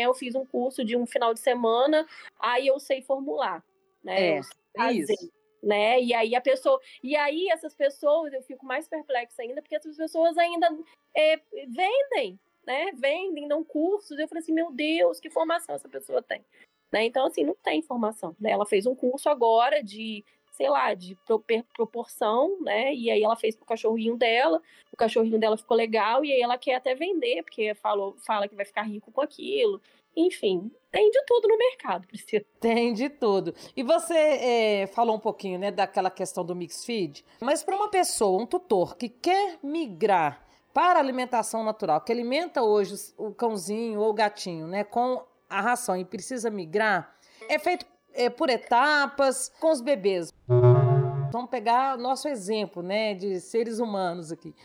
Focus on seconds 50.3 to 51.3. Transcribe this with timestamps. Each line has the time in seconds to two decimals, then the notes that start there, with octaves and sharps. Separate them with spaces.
50.49 B2
50.61 B2
50.73 C#3
50.86 C#3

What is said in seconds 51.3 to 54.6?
Vamos pegar nosso exemplo, né, de seres humanos aqui.